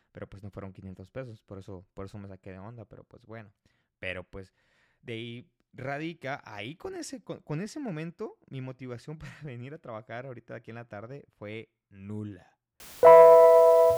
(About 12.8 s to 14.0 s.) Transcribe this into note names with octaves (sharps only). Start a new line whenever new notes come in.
B4 E5 B5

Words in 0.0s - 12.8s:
Pero pues no fueron 500 pesos. Por eso, por eso me saqué de onda. Pero pues bueno. Pero pues de ahí radica, ahí con ese, con, ese momento, mi motivación para venir a trabajar ahorita aquí en la tarde fue nula.